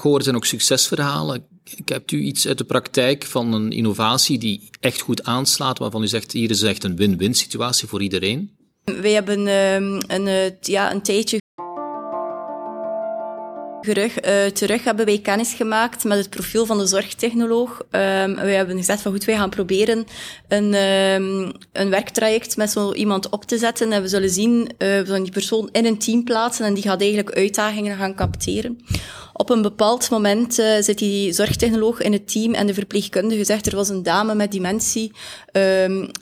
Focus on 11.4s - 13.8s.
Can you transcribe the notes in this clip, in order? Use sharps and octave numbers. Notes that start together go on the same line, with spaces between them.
F3
D4
A3
F3
F3
D4
A3
F3
F5
D5
A4
D4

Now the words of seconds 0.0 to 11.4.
horen zijn ook succesverhalen. Ik heb u iets uit de praktijk van een innovatie die echt goed aanslaat, waarvan u zegt, hier is echt een win-win situatie voor iedereen? Wij hebben um, een, uh, ja, een tijdje